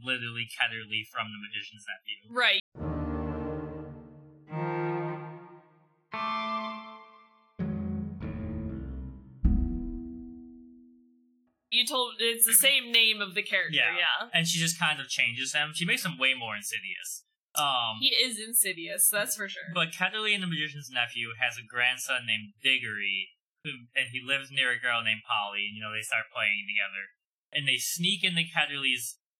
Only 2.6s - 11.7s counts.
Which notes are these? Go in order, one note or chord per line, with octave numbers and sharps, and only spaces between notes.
D#2 D3 D#3
D#3 F3
A3 C6 D6
F2 D#3 F#3 G#3
F1 D#2 A2
C2
B3 E4